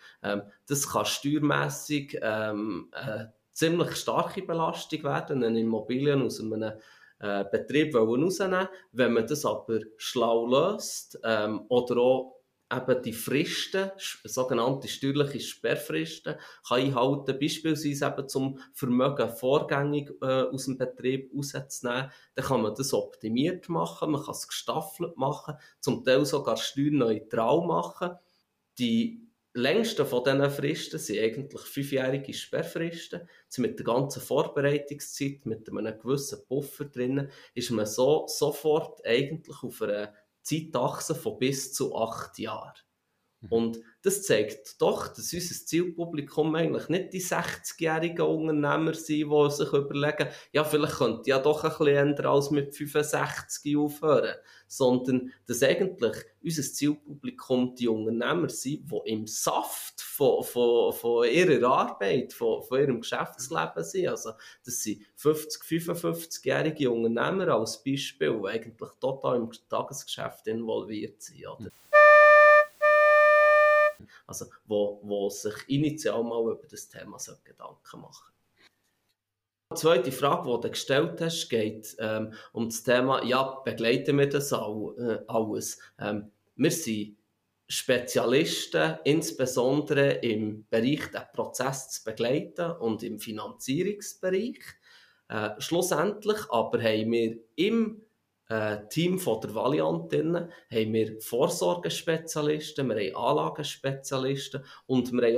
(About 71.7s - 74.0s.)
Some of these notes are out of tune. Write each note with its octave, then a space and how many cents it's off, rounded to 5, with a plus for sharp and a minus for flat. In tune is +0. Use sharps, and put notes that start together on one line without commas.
D5 +30
D5 +35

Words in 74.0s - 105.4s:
Mhm. Also, wo, wo sich initial mal über das Thema Gedanken machen die zweite Frage, die du gestellt hast, geht ähm, um das Thema, ja, begleiten wir das all, äh, alles? Ähm, wir sind Spezialisten, insbesondere im Bereich der Prozess zu begleiten und im Finanzierungsbereich. Äh, schlussendlich aber haben wir im äh, Team von der Valiant drin, haben wir Vorsorgespezialisten, wir haben Anlagenspezialisten und wir haben